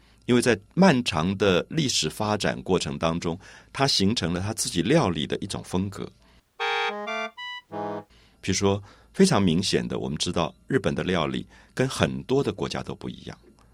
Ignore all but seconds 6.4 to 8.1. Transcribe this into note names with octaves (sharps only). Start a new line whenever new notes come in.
G#4 A#4 G5 A5 C#6 D#6
G#3
A3 F5 D6
B5
G#2 E3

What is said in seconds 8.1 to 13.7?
比如说。非常明显的，我们知道日本的料理跟很多的国家都不一样。